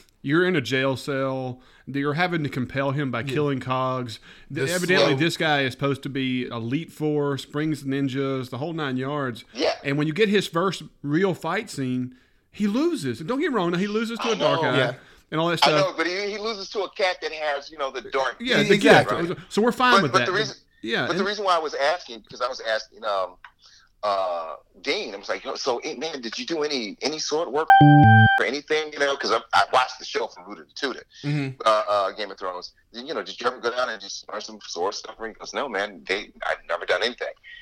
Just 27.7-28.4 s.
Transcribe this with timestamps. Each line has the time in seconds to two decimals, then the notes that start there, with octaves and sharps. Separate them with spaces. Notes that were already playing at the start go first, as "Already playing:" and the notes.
Already playing: G5
27.81 D3
28.03 A2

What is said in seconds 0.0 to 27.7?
you're in a jail cell. You're having to compel him by killing cogs. The Evidently, slow- this guy is supposed to be elite force, springs ninjas, the whole nine yards. Yeah. And when you get his first real fight scene, he loses. And don't get me wrong, he loses to a I dark know. eye Yeah. And all that I know, but he, he loses to a cat that has you know the dark. Yeah, the exactly. gift. So we're fine But, with but that. the reason, yeah, but the reason why I was asking because I was asking um, uh, Dean, I was like, so eh, man, did you do any any sword work